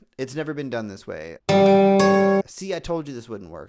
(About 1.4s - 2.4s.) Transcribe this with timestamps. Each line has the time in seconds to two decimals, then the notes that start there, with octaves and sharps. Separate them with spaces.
1.49 G3
1.66 G5
1.99 C#5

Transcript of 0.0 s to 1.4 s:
It's never been done this way.